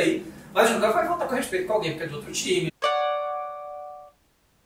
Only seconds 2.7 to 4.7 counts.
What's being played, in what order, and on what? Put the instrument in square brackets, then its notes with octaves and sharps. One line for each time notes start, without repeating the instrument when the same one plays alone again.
[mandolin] C#5 D5 F#5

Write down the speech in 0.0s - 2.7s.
aí. Mas nunca vai voltar com respeito com alguém porque é de outro time.